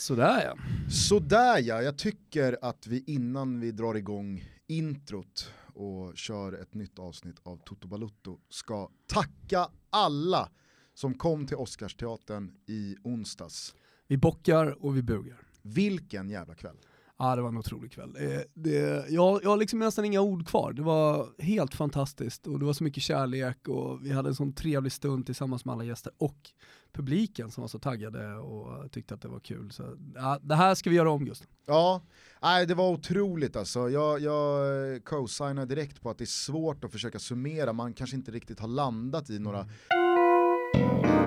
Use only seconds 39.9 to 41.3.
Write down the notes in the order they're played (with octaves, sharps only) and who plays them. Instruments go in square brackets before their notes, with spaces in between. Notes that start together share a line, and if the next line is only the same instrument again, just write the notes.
[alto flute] F4 [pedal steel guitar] F5 F#5
[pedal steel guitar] B4
[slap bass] F1 G2 [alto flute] B3
[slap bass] F2 B2 [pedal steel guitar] G#3 A#3 D4 [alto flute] D#4